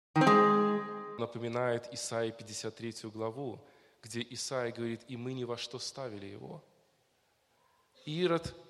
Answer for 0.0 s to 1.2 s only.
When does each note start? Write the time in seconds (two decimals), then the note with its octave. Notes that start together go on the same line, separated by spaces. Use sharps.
0.16 D#3
0.21 C4
0.27 G#3